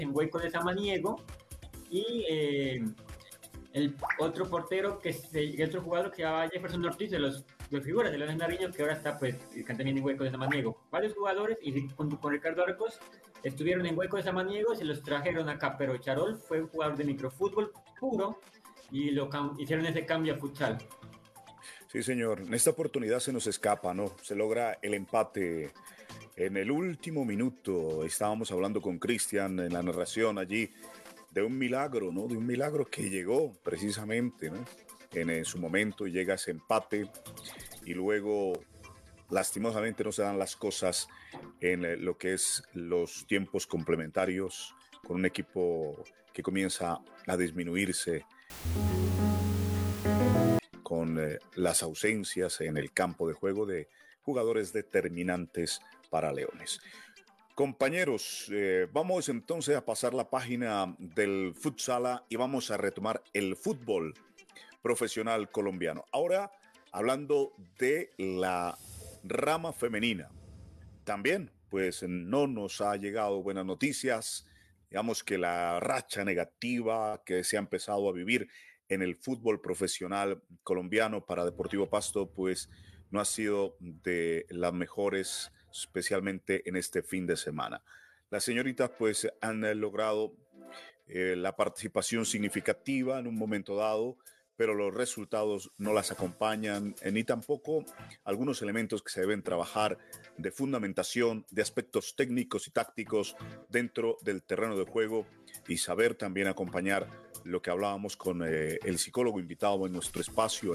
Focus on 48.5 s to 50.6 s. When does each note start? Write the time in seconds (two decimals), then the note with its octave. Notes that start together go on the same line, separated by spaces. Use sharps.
48.65 E2
48.75 F#2 G#3
48.90 F#3
49.04 G#3
49.19 G#3
50.05 F#2 G#3
50.20 G#2 B3
50.34 B2 E4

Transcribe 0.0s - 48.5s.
en Hueco de Samaniego. Y eh, el otro portero, que el otro jugador que llamaba Jefferson Ortiz de los de figuras de Leones Nariño, que ahora está pues también en Hueco de Samaniego. Varios jugadores y con, con, Ricardo Arcos estuvieron en Hueco de Samaniego, se los trajeron acá, pero Charol fue un jugador de microfútbol puro y lo hicieron ese cambio a futsal. Sí, señor. En esta oportunidad se nos escapa, ¿no? Se logra el empate en el último minuto. Estábamos hablando con Cristian en la narración allí de un milagro, ¿no? De un milagro que llegó precisamente, ¿no? En, su momento llega ese empate y luego lastimosamente no se dan las cosas en lo que es los tiempos complementarios con un equipo que comienza a disminuirse